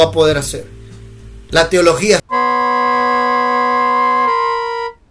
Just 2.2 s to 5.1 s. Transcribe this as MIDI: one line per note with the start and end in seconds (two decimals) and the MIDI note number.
2.32 4.25 59
2.32 4.25 73
2.32 4.25 83
2.32 4.72 84
4.26 4.87 70
4.26 4.87 83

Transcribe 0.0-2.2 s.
a poder hacer. La teología